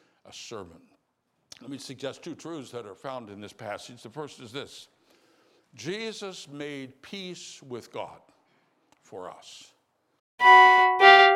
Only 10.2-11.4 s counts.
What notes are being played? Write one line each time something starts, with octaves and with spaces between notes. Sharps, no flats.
F#4 B5
G4 F5